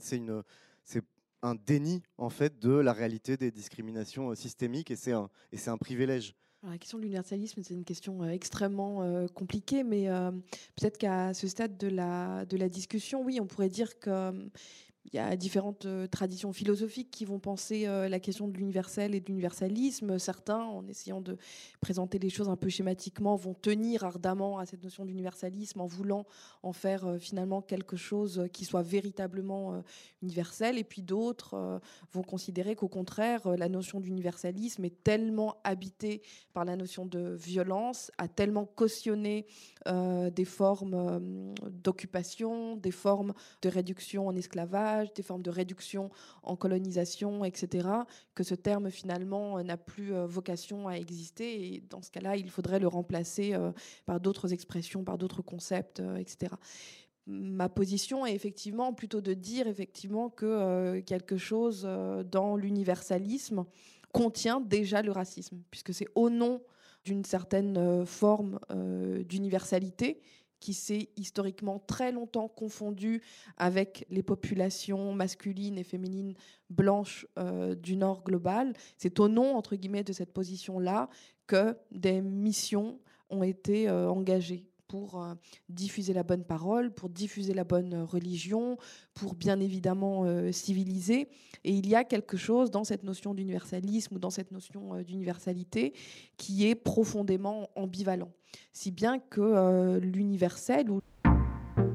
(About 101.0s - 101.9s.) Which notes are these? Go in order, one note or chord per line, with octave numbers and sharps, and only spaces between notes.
C2 A#2 F3 A#3 D4
A#2 G3